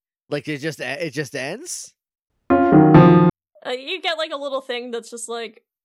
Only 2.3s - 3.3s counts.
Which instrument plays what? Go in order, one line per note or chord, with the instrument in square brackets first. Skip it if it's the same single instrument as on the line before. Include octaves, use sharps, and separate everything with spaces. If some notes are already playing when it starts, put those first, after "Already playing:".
[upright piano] C#4 F4
D#3 F#3
F3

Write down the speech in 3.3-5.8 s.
Uh, you get like a little thing that's just like,